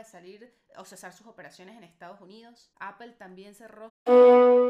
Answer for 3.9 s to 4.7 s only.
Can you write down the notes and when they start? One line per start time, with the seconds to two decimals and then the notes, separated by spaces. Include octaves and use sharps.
4.08 B3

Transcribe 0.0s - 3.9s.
salir o cesar sus operaciones en Estados Unidos. Apple también cerró